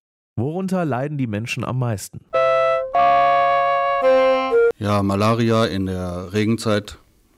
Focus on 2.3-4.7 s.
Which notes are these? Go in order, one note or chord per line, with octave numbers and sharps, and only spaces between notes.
C5 E5
C#5 F5 D6
C4 C5
A#4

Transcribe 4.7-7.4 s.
Ja, Malaria in der Regenzeit